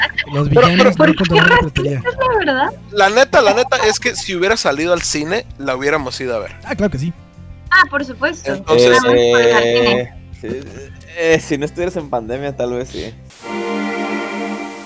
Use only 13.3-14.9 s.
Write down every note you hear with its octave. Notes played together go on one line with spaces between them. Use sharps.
G#3 D4 F4 G4 A#4